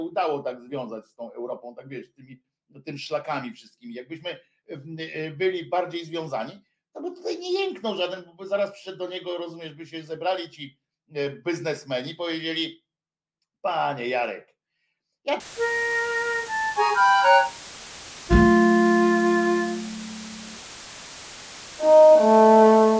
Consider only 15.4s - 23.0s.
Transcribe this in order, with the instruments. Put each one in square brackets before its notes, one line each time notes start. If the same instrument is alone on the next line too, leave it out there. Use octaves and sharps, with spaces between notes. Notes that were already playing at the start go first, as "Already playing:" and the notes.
[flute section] A#4
A5
G#4 G#5 A#5 C#6
G5 B5 F6 G6
C#5 G5 A#5 F#6
[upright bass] F#3 A3 [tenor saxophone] F4
[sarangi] D#4
A3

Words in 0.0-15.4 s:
udało tak związać z tą Europą, tak wiesz, tymi, tym szlakami wszystkimi. Jakbyśmy y, byli bardziej związani, to by tutaj nie jęknął żaden, bo zaraz przyszedł do niego, rozumiesz, by się zebrali ci E, biznesmeni powiedzieli, panie Jarek, ja